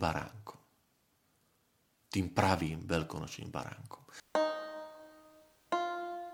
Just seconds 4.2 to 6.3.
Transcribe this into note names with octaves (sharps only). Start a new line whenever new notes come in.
D#4
F4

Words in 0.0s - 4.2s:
baránkom. Tým pravým veľkonočným baránkom.